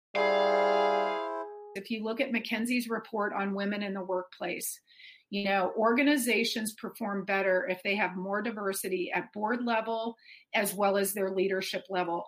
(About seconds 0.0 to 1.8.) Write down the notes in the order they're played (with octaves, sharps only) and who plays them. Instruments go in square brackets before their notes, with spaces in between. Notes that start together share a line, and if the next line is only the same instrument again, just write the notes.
[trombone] G3 [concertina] E4 C5 [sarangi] G#4 [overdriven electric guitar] F5